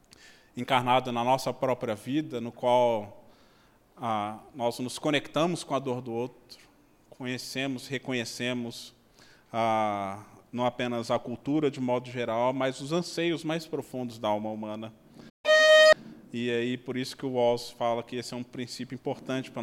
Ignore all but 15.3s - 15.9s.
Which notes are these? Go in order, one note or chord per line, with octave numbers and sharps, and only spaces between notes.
D#5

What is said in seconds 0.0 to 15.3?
encarnado na nossa própria vida, no qual ah, nós nos conectamos com a dor do outro, conhecemos, reconhecemos ah, não apenas a cultura de modo geral, mas os anseios mais profundos da alma humana.